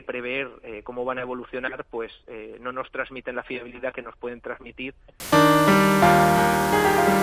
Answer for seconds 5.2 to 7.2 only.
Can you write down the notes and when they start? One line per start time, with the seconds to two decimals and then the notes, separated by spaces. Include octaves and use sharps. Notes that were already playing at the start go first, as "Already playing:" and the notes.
5.32 D#3 D4
5.68 G3
6.02 D#2 F4
6.37 D#2
6.72 D#3 G#4
6.85 G4
6.98 F4
7.07 G3